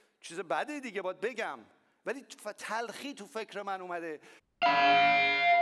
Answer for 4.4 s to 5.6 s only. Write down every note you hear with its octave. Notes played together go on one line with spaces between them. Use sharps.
F5 B5